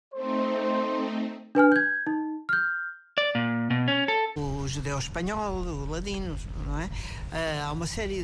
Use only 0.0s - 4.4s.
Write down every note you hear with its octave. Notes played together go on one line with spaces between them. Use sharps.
A3 C4 D#4 C5
D4 B4 G#5 F6
G6 G#6
D#4
F6 G6
D5
A#2
B2
C#4
A4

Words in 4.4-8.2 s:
o judeu-espanhol, o ladino, não é? Uh, há uma série